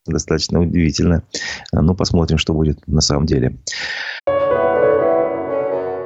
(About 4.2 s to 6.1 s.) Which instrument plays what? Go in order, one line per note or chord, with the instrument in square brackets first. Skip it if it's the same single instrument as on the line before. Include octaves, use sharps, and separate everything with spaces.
[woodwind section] D3 [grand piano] C#5
[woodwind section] G3 B3 E4 [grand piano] B4
[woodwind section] D3 [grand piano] B4
[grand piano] C#5
B4
[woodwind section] G3 B3 E4
F#2
D3 F#3 C#4
F#2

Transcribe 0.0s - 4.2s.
Достаточно удивительно. Ну, посмотрим, что будет на самом деле.